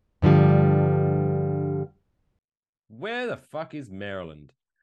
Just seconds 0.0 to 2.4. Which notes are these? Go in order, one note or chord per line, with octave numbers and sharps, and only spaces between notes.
G2 D3 F3 G3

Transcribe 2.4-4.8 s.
Where the fuck is Maryland?